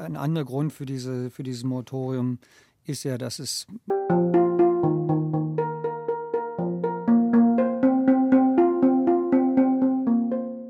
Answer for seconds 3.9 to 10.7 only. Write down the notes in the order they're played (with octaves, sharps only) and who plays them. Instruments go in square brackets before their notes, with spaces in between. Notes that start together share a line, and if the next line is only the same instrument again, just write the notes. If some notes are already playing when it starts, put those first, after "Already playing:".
Already playing: [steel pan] G4
F3
F4
F4
D#3
D#3
D#3
A#4
A#4
A#4
A#4
F3
A#4
A#3
A#3
C5
C4
C4
C4
F4
C4
F4
C4
C4
C4
A#3
C5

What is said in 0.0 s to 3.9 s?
Ein anderer Grund für, diese, für dieses Moratorium ist ja, dass es